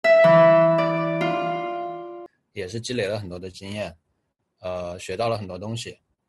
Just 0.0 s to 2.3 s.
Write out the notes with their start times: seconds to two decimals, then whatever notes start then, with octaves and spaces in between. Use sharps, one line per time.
0.04 E5
0.24 E3
0.78 D5
1.21 F4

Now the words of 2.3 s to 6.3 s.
也是积累了很多的经验，呃，学到了很多东西，